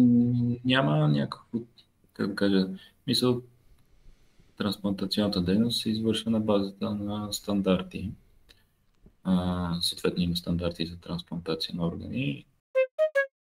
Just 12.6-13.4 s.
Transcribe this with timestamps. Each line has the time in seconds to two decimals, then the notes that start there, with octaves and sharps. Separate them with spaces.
12.75 C5
12.99 D#5
13.15 C#5